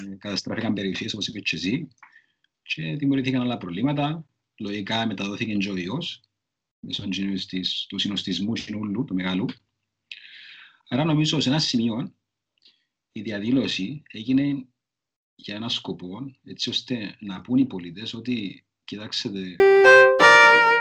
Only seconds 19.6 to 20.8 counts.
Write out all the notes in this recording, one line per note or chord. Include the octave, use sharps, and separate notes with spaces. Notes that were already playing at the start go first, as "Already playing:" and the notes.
Already playing: G4
C5
A#4 D5